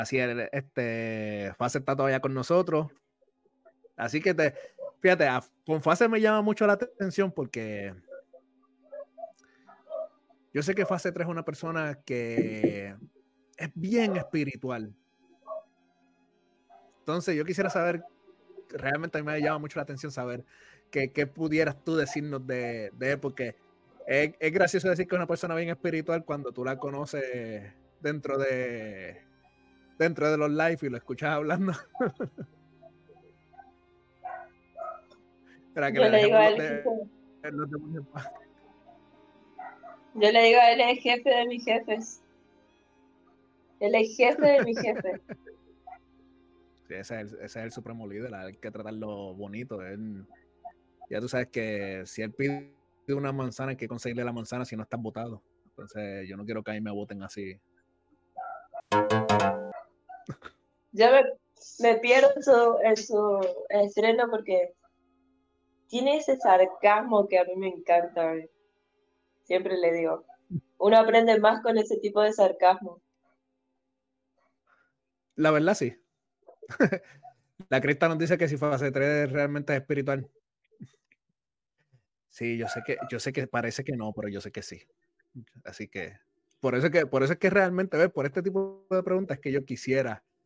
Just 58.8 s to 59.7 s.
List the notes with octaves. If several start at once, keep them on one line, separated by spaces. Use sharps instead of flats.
G#2
A2
G#2
G2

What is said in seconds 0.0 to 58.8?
así, este, Fase está todavía con nosotros. Así que te, fíjate, con Fase me llama mucho la atención porque Yo sé que Fase 3 es una persona que es bien espiritual. Entonces, yo quisiera saber, realmente a mí me llama mucho la atención saber qué, pudieras tú decirnos de, de él, porque es, es, gracioso decir que es una persona bien espiritual cuando tú la conoces dentro de dentro de los live y lo escuchas hablando. Yo le digo a él, yo le digo a él es jefe de mis jefes. Él es jefe de mi jefe. Sí, ese es, el, ese es el supremo líder, hay que tratarlo bonito. ya tú sabes que si él pide una manzana, hay que conseguirle la manzana si no están votados. Entonces, yo no quiero que ahí me voten así.